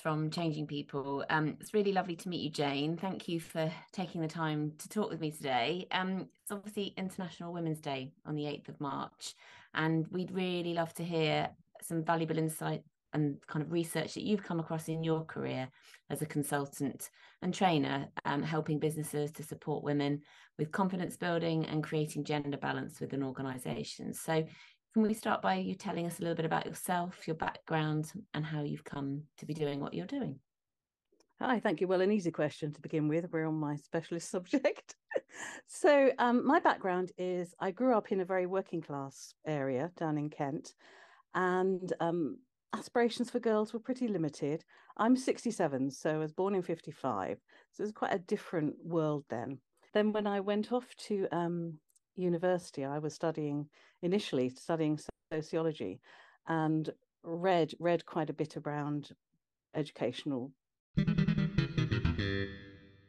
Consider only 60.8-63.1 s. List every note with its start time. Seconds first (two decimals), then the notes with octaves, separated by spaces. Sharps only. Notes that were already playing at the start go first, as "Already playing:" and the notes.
60.97 D#3 G3
61.07 E3 G#3
61.18 D#3 G3
61.28 E3 G#3
61.38 D#3 G3
61.58 C#3 E3
61.77 B2 D#3
61.91 G2 A#2
62.04 E2 G#2
62.18 G2